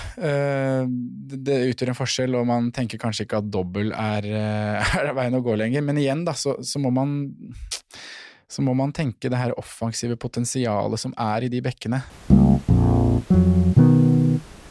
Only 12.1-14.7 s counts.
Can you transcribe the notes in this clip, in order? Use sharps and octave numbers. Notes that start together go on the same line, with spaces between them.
C#2 G3 A#3
A#1 F2
F2 F#3
B2 D#3 E3 B3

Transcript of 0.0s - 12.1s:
eh, det utgjør en forskjell, og man tenker kanskje ikke at dobbel er, eh, er veien å gå lenger. Men igjen, da, så, så må man så må man tenke det her offensive potensialet som er i de bekkene.